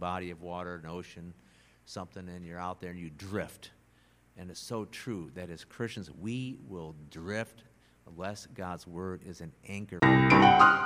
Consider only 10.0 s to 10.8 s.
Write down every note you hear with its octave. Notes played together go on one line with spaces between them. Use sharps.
C2 A#6
C2 G2 D7
F#5 G5
C6 D#6 F6 F#6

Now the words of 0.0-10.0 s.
body of water, an ocean, something, and you're out there and you drift. And it's so true that as Christians, we will drift unless God's word is an anchor